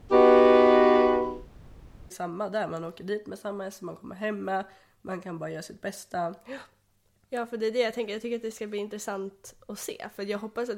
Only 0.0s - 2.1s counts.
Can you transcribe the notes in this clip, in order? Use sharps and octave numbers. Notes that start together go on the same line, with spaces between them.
B3 D#4 F#4 G4 B4